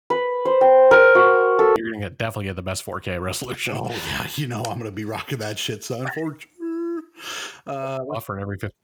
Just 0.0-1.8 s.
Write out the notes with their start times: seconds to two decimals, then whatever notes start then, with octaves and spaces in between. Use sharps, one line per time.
0.10 B4
0.45 C5
0.61 G5
0.91 A#4
1.15 F#4
1.59 A4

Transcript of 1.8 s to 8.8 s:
You're to get definitely get the best 4K resolution. Oh yeah, you know I'm gonna be rocking that shit, son. For. Uh, Offering every 50.